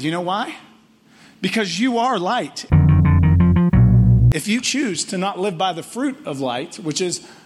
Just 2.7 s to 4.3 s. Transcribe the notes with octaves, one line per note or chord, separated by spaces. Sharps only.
F#1 F2 D3 D#3
D#3
D3
D#3
F3
F3
B1 A#2 F#3